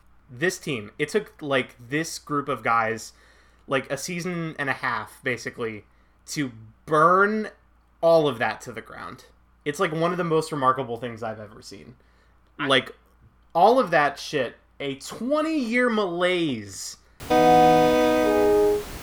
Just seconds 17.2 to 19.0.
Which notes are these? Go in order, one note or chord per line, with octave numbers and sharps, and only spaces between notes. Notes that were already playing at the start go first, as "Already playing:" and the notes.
E3 B3 D#4 F#5
G#4